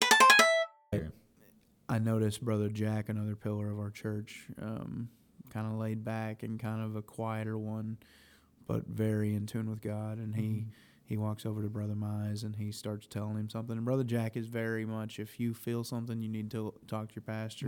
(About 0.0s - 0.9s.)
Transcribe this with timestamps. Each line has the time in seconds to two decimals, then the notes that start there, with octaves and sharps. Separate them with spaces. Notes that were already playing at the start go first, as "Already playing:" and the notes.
0.02 B4
0.11 A5
0.20 C5
0.30 G#5
0.39 E5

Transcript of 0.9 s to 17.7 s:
there. I noticed Brother Jack, another pillar of our church, um, kind of laid back and kind of a quieter one, but very in tune with God. And he mm-hmm. he walks over to Brother Mize and he starts telling him something. And Brother Jack is very much if you feel something, you need to talk to your pastor